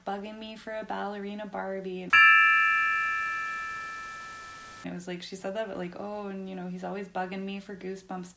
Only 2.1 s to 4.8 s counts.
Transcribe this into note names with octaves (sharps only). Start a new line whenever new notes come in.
E6 G#6 A6 D7 E7 F7